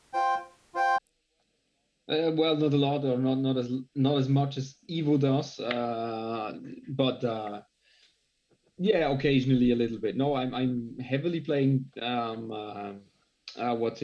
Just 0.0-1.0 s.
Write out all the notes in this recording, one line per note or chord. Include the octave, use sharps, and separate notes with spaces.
F4 C5 G5
F4 C5 G5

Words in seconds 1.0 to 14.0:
Uh, well, not a lot, or not not as not as much as Ivo does, uh, but uh, yeah, occasionally a little bit. No, I'm I'm heavily playing um, uh, uh, what's